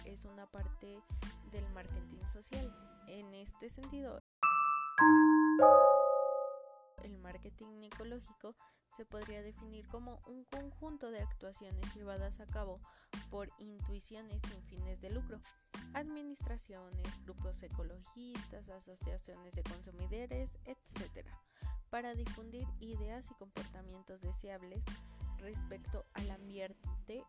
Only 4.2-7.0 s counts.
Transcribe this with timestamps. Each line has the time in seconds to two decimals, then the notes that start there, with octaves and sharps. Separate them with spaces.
4.43 D6 E6 E7
4.98 D#4 A#5 C6 G#6
5.59 C5 C#5 D#5 G#5 D#6